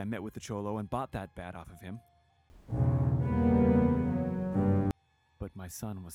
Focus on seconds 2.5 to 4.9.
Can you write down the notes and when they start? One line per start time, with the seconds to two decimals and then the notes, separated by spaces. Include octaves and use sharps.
2.72 B1 E2 G#2 C#3
3.22 F#1 E2 G3 A#3 B3
4.09 F#3
4.53 F#1 G2